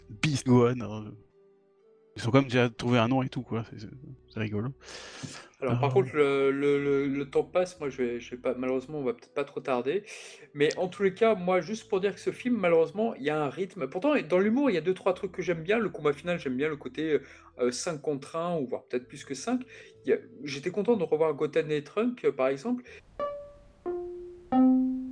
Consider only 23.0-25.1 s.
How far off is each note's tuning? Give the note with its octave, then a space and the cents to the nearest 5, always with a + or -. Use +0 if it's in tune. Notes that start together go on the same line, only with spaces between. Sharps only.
D5 -30
F4 +20
C4 -25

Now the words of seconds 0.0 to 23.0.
Beast Gohan. Euh, ils ont quand même déjà trouvé un nom et tout, quoi. C'est- rigolo. Alors, par Ah. contre, le, le- le- le temps passe. Moi, je vais, je vais pas, malheureusement, on va peut-être pas trop tarder. Mais en tous les cas, moi, juste pour dire que ce film, malheureusement, il y a un rythme. Pourtant, dans l'humour, il y a deux, trois trucs que j'aime bien. Le combat final, j'aime bien le côté euh, 5 contre 1, ou voire peut-être plus que 5. Il y a- J'étais content de revoir Goten et Trunk, euh, par exemple.